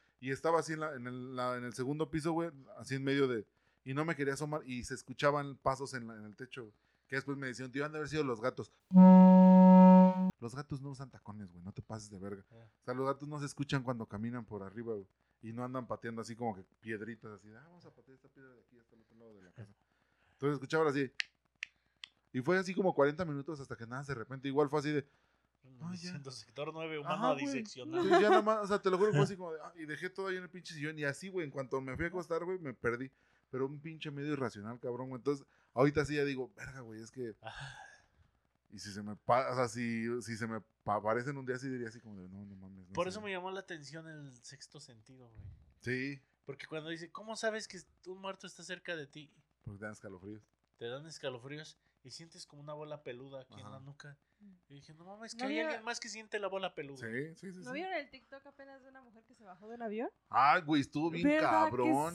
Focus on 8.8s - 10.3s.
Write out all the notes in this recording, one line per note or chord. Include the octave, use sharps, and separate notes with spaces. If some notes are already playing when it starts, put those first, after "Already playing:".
F#3